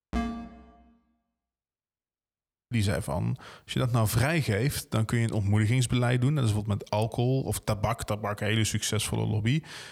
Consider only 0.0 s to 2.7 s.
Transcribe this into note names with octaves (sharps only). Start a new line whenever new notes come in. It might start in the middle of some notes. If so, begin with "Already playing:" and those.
B1 A#3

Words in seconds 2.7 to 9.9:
Die zei van, als je dat nou vrijgeeft... dan kun je een ontmoedigingsbeleid doen. Dat is bijvoorbeeld met alcohol of tabak. Tabak, een hele succesvolle lobby.